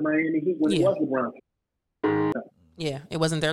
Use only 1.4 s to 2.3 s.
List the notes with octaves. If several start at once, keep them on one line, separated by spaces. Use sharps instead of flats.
G#2 D#3 G#3